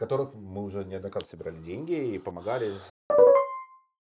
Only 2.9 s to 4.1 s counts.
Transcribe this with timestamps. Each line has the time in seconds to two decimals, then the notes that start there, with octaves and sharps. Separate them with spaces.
3.10 D5
3.18 B4
3.27 C#5
3.35 C6